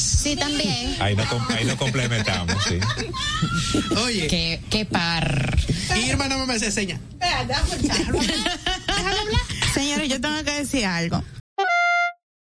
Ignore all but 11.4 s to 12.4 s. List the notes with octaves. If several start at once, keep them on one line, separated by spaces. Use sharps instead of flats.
G4
F#5
F5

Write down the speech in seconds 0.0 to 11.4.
Sí, también. Ahí nos, ahí complementamos, sí. Oye, Qué, qué par. Irma no me hace seña. Señores, yo tengo que decir algo.